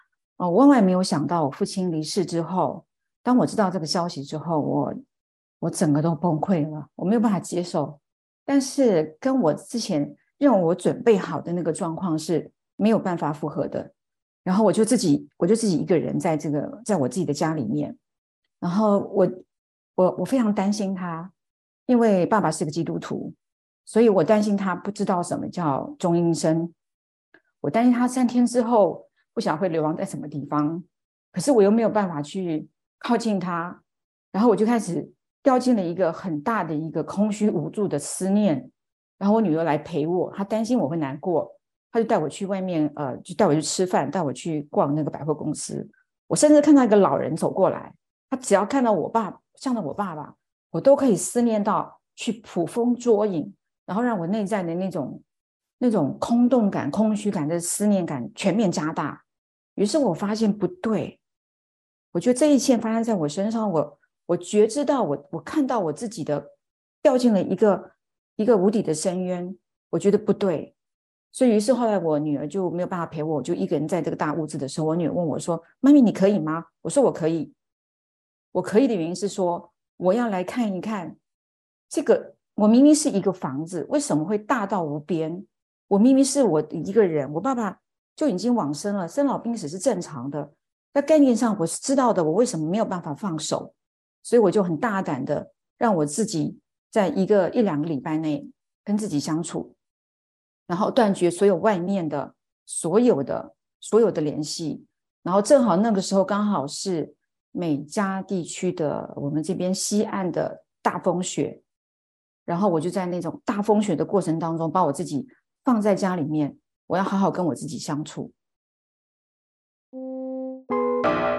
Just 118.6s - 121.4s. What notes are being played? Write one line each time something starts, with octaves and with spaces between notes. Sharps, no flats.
C4
B3 G#4 B4 C6
A#1 D#2 F3 D6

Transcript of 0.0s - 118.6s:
哦，我万万没有想到，我父亲离世之后，当我知道这个消息之后，我我整个都崩溃了，我没有办法接受。但是跟我之前认为我准备好的那个状况是没有办法符合的。然后我就自己，我就自己一个人在这个，在我自己的家里面。然后我，我，我非常担心他，因为爸爸是个基督徒，所以我担心他不知道什么叫中阴身。我担心他三天之后不晓得会流亡在什么地方，可是我又没有办法去靠近他。然后我就开始掉进了一个很大的一个空虚无助的思念。然后我女儿来陪我，她担心我会难过。她就带我去外面，呃，就带我去吃饭，带我去逛那个百货公司。我甚至看到一个老人走过来，他只要看到我爸，像到我爸爸，我都可以思念到去捕风捉影，然后让我内在的那种那种空洞感、空虚感的思念感全面加大。于是我发现不对，我觉得这一切发生在我身上，我我觉知到我我看到我自己的掉进了一个一个无底的深渊，我觉得不对。所以，于是后来我女儿就没有办法陪我，就一个人在这个大屋子的时候，我女儿问我说：“妈咪，你可以吗？”我说：“我可以。”我可以的原因是说，我要来看一看这个。我明明是一个房子，为什么会大到无边？我明明是我一个人，我爸爸就已经往生了，生老病死是正常的。在概念上我是知道的，我为什么没有办法放手？所以我就很大胆的让我自己在一个一两个礼拜内跟自己相处。然后断绝所有外面的所有的所有的联系，然后正好那个时候刚好是美加地区的我们这边西岸的大风雪，然后我就在那种大风雪的过程当中，把我自己放在家里面，我要好好跟我自己相处。